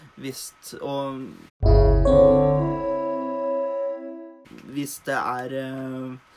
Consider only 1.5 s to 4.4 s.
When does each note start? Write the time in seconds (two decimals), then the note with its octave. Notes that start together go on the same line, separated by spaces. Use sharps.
1.63 G1 D2 C#3 E4
2.05 D3 C4 C#5
2.58 E4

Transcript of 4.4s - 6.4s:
hvis det er eh,